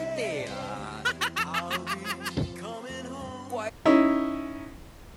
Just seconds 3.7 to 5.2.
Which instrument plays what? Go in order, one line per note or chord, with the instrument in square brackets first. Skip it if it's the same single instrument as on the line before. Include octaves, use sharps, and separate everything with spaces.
[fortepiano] C#4 D#4 E4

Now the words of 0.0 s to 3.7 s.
底啊，乖，